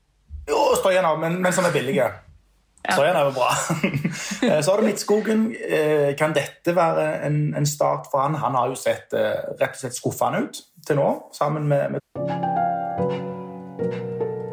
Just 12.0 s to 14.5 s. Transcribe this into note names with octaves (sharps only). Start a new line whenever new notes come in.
C#3 F3 D5
G#5
G5
F5
C#3 F#3 B4
B2 F#3 A#4
A4